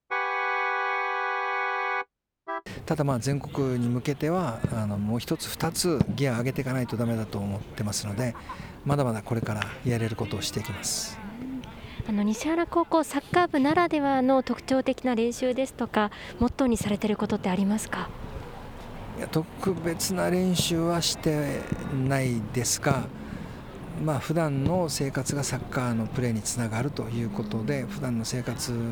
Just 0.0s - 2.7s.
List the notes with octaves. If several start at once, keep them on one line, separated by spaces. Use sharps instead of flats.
G4 B4 F#5 G#5 C#6
E4 G4 E5